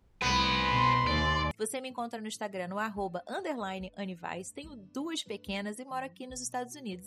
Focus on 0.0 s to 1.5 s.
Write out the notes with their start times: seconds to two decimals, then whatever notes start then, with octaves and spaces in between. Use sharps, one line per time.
0.22 C2 B3 C5 G#5
0.70 B2 C6
1.07 D#2 D5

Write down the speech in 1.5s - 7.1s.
Você me encontra no Instagram no arroba underline Anne. Tenho duas pequenas e moro aqui nos Estados Unidos.